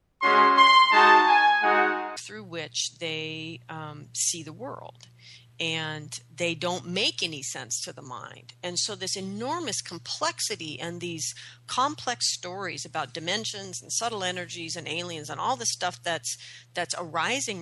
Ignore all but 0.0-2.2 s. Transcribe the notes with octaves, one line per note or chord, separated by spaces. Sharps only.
G#3 C#4 F#4 C6
C6
G#3 D#4 F#4 A5
G#5
G#3 D#4 F#4 F#5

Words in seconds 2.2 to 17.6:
through which they um, see the world and they don't make any sense to the mind. And so, this enormous complexity and these complex stories about dimensions and subtle energies and aliens and all the stuff that's that's arising